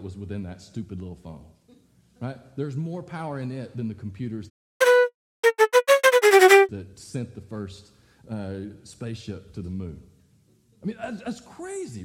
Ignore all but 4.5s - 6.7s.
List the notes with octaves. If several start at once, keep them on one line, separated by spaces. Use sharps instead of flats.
C5
B4
A#4
A4
B4
C#5
C5
B4
G#4
G4
F#4
G4